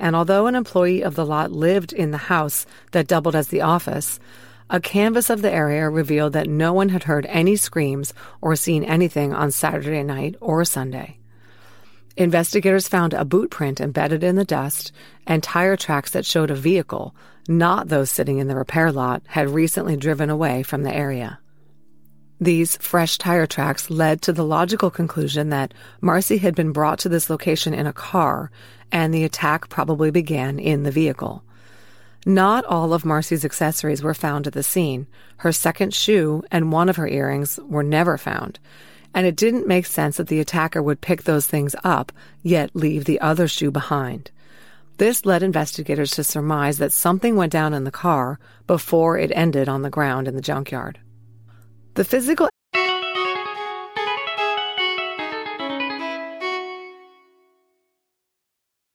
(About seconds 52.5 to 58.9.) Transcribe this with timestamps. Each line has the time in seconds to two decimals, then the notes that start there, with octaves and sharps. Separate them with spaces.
52.74 F#4 E5
52.89 F#5
53.02 E5
53.15 F#4 D#5
53.25 C#5
53.35 G#4
53.45 G#4
53.56 F#4 G#4
53.96 G#4 A4
54.07 B4
54.17 C#5
54.27 E5
54.38 G#4 E5
54.57 F#5
54.78 F#4 F#5
54.98 E5
55.19 D#4 G#4
55.32 A4
55.46 G#4
55.60 C#4 E4
55.70 D#4
55.80 B4
55.90 G#4
56.00 E4 B4
56.41 F#4